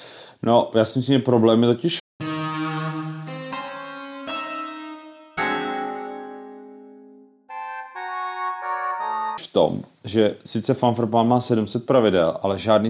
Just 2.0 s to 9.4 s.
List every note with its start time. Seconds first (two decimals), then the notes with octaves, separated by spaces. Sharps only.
2.21 D#3
3.28 C4
3.53 C#4 C5
4.27 D#4 E5 E6
5.37 G#3 C4 D4 F#4 C#5 E5
7.50 C5 G5 A5
7.95 F#4 G#5 A#5 C#6
8.62 F#4 A#4 C#5 D5
8.99 A3 D#5 A#5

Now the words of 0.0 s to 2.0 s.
No, já si myslím, že problém je totiž